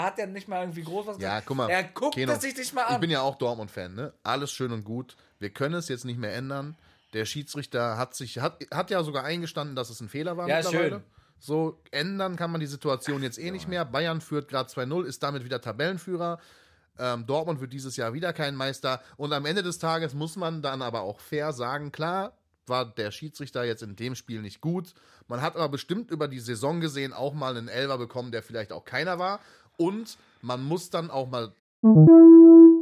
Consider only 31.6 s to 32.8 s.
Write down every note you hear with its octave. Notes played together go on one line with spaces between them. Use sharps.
A3
D#3
E4